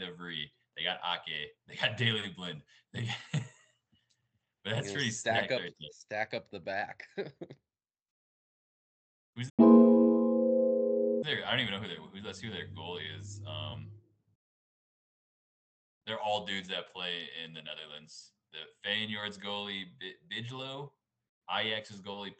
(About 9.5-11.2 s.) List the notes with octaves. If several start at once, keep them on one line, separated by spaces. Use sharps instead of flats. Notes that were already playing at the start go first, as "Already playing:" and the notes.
A#3 E4 G#4 B4 C5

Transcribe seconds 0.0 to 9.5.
de Vrij, they got Ake, they got Daley Blind. They got... but that's pretty stack stacked up. right. Stack up the back. Who's